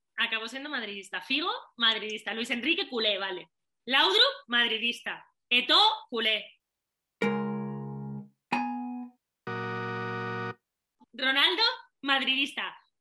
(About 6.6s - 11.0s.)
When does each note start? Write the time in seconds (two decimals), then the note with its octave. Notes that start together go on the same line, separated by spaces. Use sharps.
7.22 C#2 G#3 A#4
8.52 B3 G#5 A#5
9.47 A#2 F#3 F#4 A#4 D6 D#6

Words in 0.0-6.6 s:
acabó siendo madridista. Figo, madridista. Luis Enrique, culé, vale. Laudrup, madridista. Eto, culé.